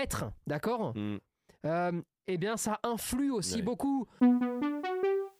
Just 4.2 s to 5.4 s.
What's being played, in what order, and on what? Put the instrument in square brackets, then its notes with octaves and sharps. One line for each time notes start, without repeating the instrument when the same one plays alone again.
[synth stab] B3
B3
D4
F#4
G4